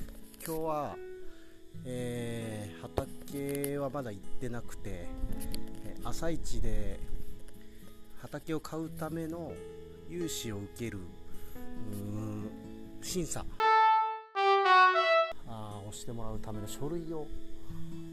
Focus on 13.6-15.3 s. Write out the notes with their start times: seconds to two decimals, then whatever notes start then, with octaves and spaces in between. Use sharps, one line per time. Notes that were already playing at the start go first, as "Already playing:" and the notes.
Already playing: A4
14.36 G4
14.65 F#4
14.95 E5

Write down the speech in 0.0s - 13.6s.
今日は、えー、畑はまだ行ってなくて朝一で畑を買うための融資を受ける審査